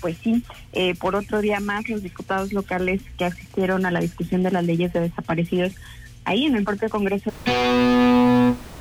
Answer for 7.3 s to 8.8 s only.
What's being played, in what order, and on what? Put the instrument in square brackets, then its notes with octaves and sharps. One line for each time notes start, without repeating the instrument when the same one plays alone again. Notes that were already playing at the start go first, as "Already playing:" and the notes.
[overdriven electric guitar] B2 B3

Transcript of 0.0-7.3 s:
Pues sí, eh, por otro día más, los diputados locales que asistieron a la discusión de las leyes de desaparecidos ahí en el propio Congreso